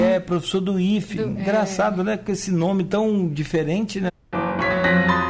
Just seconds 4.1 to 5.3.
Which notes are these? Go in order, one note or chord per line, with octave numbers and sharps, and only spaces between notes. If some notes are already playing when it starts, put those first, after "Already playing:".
F#1 E3 D6
B1 C#5 B6
F#3
F2 F#3 F#6 A#6 B6
B5 C6 D#6 A6